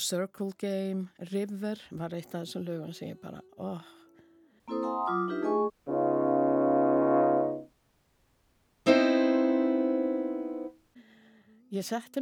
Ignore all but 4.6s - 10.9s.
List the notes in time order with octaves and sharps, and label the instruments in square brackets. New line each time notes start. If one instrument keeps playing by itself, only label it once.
[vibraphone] A#3 C4 E4 A4 C5 D#6
E5 F#5 G#5 A#5 C6 D#6
F#3 F4 D6 D#6
D4 D#4 F4 G4 B4 E5
A3 G#4 D#5 G#5 C#6
[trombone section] C#3 B3 C#4 D#4 F4
[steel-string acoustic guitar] B3 C4 D#4 E4 C5